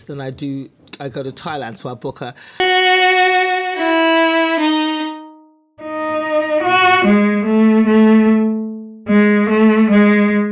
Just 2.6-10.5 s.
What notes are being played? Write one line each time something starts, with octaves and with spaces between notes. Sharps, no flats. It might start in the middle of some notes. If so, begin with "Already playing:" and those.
Already playing: F#4
E4
D#4
D#4
F#4
G#3
A3
A3
G#3
A3
G#3